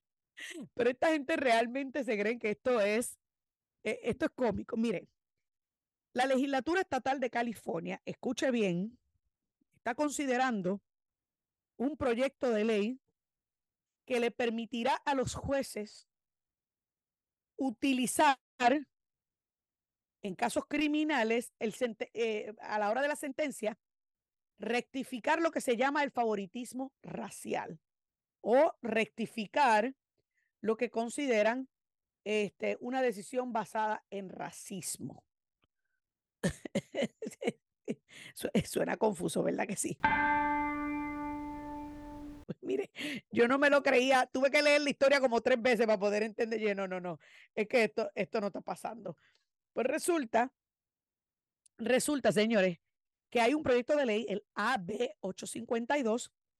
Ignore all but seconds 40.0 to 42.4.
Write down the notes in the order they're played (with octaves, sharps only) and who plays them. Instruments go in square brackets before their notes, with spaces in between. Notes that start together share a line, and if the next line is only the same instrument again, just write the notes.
[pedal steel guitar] D4 A5 G6